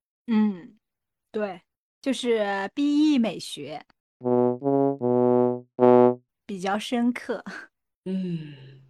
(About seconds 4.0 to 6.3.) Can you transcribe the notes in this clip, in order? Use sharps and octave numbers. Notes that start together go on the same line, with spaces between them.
B2
C#3
B2
B2